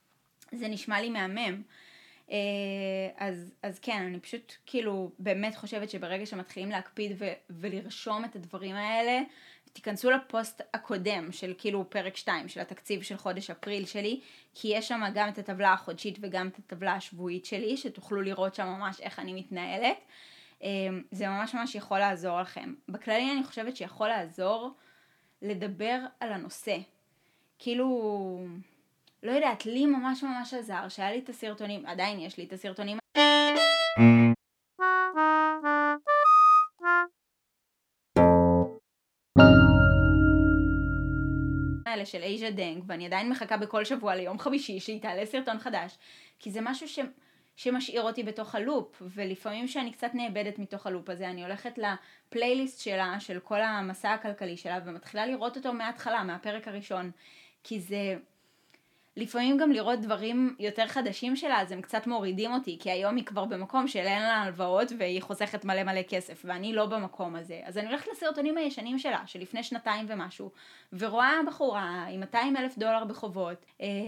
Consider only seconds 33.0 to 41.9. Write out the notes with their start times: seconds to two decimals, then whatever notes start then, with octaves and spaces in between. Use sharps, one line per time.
33.16 D4
33.56 E5
33.97 A#2
34.80 F#4
35.15 D#4
35.64 D4
36.08 D5
36.25 D#6
36.83 F4
38.16 F2
39.36 G#1 F2 C3 C#4 D#4 F6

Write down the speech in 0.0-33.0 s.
זה נשמע לי מהמם. אה, אז, אז כן, אני פשוט כאילו באמת חושבת שברגע שמתחילים להקפיד ו- ולרשום את הדברים האלה, תיכנסו לפוסט הקודם של כאילו פרק 2 של התקציב של חודש אפריל שלי, כי יש שם גם את הטבלה החודשית וגם את הטבלה השבועית שלי, שתוכלו לראות שם ממש איך אני מתנהלת. אה, זה ממש ממש יכול לעזור לכם. בכללי אני חושבת שיכול לעזור לדבר על הנושא. כאילו... לא יודעת, לי ממש ממש עזר שהיה לי את הסרטונים, עדיין יש לי את הסרטונים